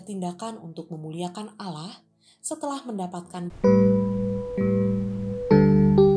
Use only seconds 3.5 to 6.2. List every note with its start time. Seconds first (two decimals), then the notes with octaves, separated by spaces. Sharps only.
3.64 A2 G3 B4
4.58 A2 G3
5.51 D2 D3 G3 A4
5.98 G4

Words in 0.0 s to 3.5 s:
tindakan untuk memuliakan Allah setelah mendapatkan